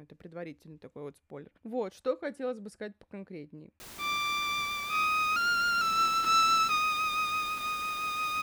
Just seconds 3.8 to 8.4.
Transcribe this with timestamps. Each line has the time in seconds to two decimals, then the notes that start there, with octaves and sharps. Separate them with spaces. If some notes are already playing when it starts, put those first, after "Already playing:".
4.01 D6
4.91 D#6
5.36 F6
5.81 E6
6.27 E6
6.71 D#6
7.61 D#6